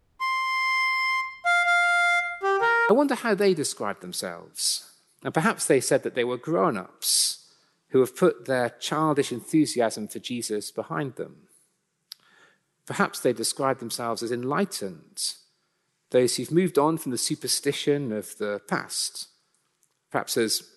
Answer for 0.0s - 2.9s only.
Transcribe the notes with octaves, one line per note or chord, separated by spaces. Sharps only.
C6
F5
F5
G4
A#4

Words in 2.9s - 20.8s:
wonder how they describe themselves. And perhaps they said that they were grown ups who have put their childish enthusiasm for Jesus behind them. Perhaps they describe themselves as enlightened, those who've moved on from the superstition of the past, perhaps as